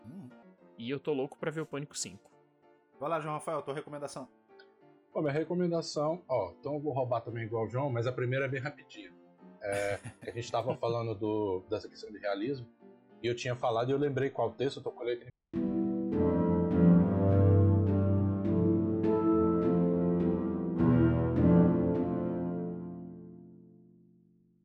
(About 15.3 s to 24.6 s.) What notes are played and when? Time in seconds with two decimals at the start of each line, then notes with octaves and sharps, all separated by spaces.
15.54 G3 B3 E4
16.12 F2 E3 A3 D4 A4
16.71 F2 G3 B3 D4
17.00 G2
17.29 C3 E3 A3
17.87 G2 G3 D4 G4
18.16 G2
18.45 C3 F3 A3 E4
18.74 A2
19.03 A3 E4 A4
19.32 F2
19.62 F3 C4 F4 A4
19.91 F2
20.20 G3 B3 E4 G4
20.78 E2 B2 B3 E4
21.36 F2 F3 A3 D4
21.94 F2 A3 C4 F4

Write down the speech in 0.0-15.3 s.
Uhum. E eu tô louco para ver o Pânico 5. Vai lá, João Rafael, tua recomendação. Bom, minha recomendação, ó, então eu vou roubar também igual o João, mas a primeira é bem rapidinha. É, a gente estava falando do, dessa questão de realismo, e eu tinha falado e eu lembrei qual texto, eu tô com ele aqui na